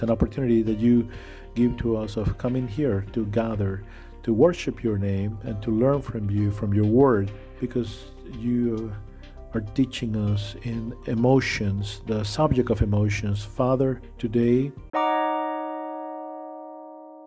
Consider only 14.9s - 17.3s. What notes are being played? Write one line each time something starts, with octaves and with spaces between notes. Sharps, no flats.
D#4 C#5 D#5 F#5 A#5 D6